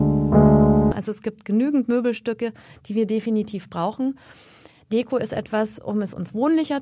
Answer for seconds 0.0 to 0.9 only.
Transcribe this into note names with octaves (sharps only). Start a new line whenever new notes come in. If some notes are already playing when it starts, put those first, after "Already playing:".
Already playing: D2 D3 G#3
D2 D3 G#3